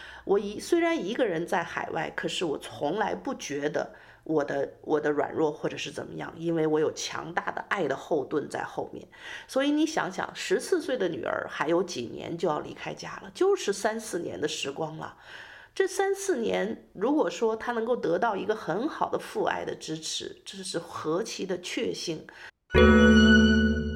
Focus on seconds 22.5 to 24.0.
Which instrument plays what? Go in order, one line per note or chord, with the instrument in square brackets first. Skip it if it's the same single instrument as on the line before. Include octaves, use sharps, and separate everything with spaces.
[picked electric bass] D#2 [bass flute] A3 [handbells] F#4 A4 B4 [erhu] F#6